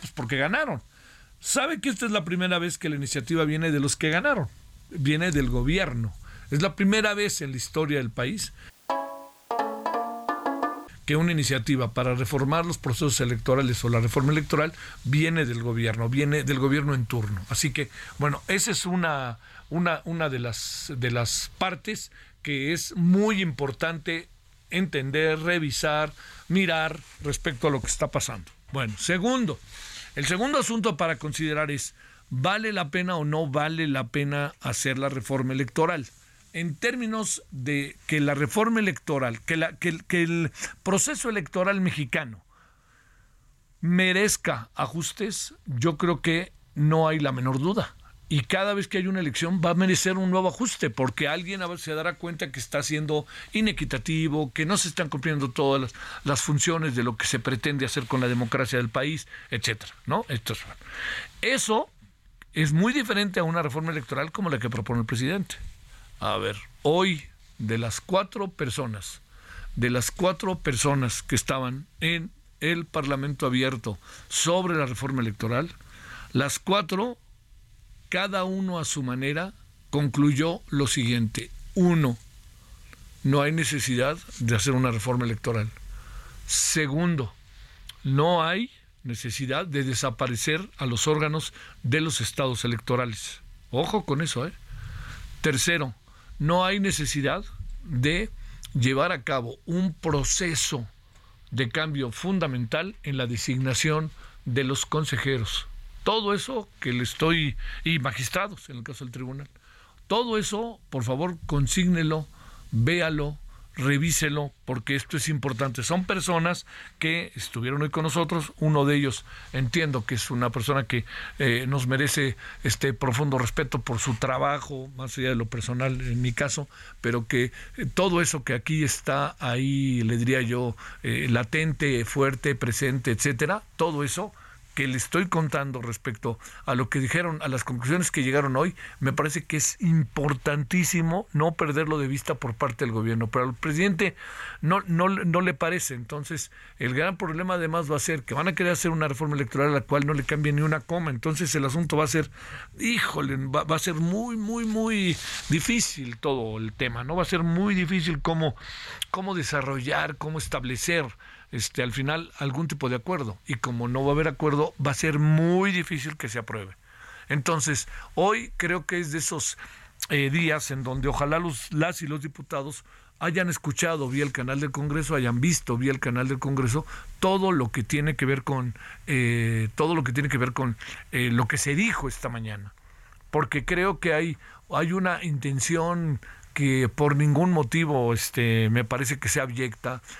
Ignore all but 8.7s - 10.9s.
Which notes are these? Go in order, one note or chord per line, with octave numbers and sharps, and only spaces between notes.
C#4 E4
A#3
A3 C#4
E4
A#3 D4
D4 F4
C#4 E4
D4 F4